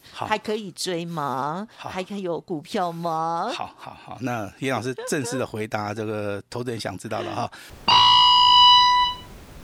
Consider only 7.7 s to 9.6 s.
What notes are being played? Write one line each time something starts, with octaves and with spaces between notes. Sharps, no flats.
A#5 B5